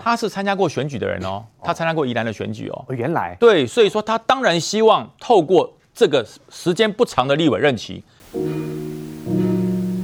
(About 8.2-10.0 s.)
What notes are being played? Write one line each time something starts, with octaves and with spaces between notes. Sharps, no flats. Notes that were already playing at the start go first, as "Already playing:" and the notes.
D#3 A#3 F#4
A#2 F#3 D#4